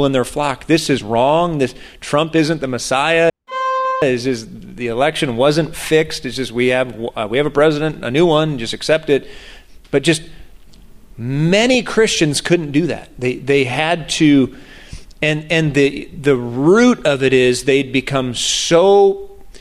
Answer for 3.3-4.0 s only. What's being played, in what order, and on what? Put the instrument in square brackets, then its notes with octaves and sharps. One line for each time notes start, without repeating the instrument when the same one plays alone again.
[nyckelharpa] C5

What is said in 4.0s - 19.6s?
Is is the election wasn't fixed. It's just we have uh, we have a president, a new one, just accept it. But just many Christians couldn't do that. They they had to and and the the root of it is they'd become so